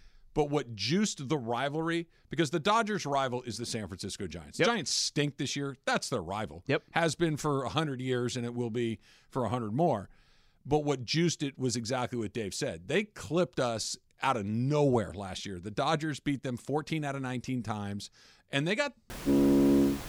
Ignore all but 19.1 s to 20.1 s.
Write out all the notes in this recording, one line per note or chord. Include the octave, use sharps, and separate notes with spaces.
C#2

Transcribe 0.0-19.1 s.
But what juiced the rivalry, because the Dodgers' rival is the San Francisco Giants. Yep. Giants stink this year. That's their rival. Yep. Has been for 100 years, and it will be for 100 more. But what juiced it was exactly what Dave said. They clipped us out of nowhere last year. The Dodgers beat them 14 out of 19 times, and they got